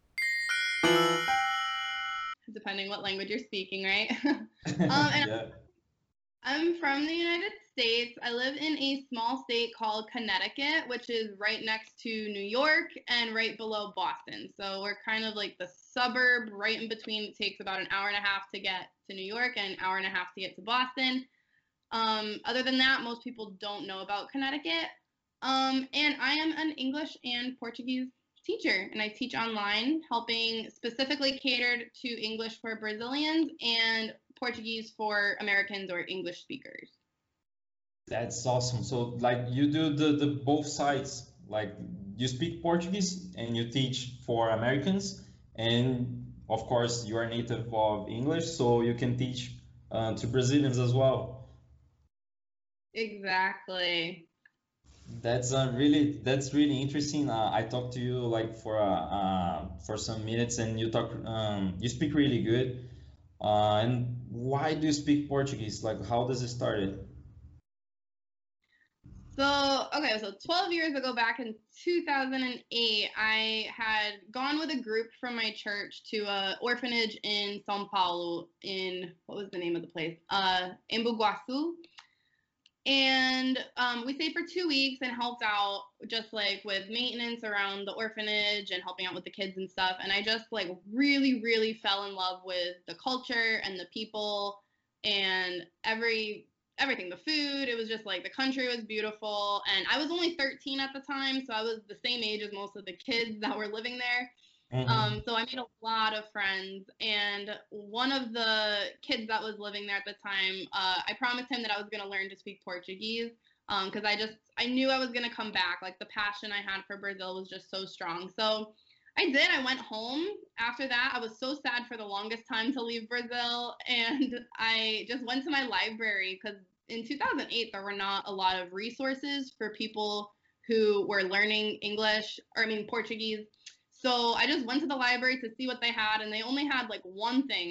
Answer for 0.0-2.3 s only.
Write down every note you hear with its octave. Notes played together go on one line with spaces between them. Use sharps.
A#6 C7
F6 F#6 D7
E3 F3 F#6 D7 F#7
E6
G5